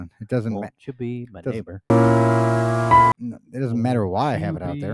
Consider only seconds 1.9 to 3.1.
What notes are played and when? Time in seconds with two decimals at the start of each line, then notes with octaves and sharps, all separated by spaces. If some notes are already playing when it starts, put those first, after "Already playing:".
Already playing: A#2 A#3 C#4 E4
2.91 B5